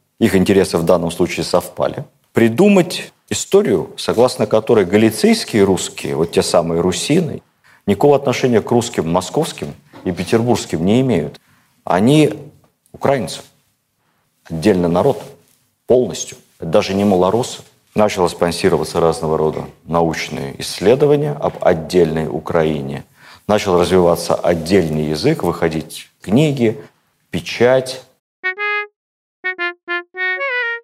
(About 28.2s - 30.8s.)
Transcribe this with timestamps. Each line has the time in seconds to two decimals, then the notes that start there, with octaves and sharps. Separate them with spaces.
28.44 F#4
28.59 G#4
29.45 F#4
29.59 F4
29.88 F4
30.17 F#4
30.40 C#5
30.51 B4
30.63 A#4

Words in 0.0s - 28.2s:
их интересы в данном случае совпали, придумать историю, согласно которой галицийские русские, вот те самые русины, никакого отношения к русским московским и петербургским не имеют. Они украинцы, отдельный народ, полностью. Даже не малоросы. Начало спонсироваться разного рода научные исследования об отдельной Украине. Начал развиваться отдельный язык, выходить книги, печать